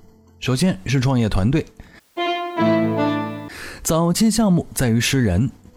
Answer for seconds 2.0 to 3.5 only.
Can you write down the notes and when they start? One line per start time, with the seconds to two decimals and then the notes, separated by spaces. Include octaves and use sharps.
2.17 F4
2.57 A2 E3 A3 E4
2.97 D4